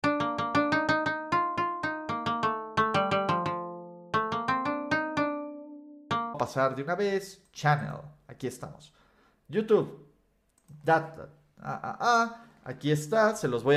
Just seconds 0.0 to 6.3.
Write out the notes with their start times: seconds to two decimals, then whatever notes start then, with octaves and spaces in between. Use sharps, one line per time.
0.04 D4
0.20 A#3
0.38 A#3
0.55 D4
0.72 D#4
0.89 D#4
1.06 D#4
1.32 F4
1.58 F4
1.83 D#4
2.09 A#3
2.26 A#3
2.43 A3
2.77 A3
2.94 G3
3.11 G3
3.29 F3
3.46 F3
4.14 A3
4.32 A#3
4.48 C4
4.65 D4
4.91 D#4
5.17 D4
6.11 A#3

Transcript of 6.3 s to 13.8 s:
a pasar de una vez. Channel. Aquí estamos. YouTube. Data. Ah, ah, ah. Aquí está. Se los voy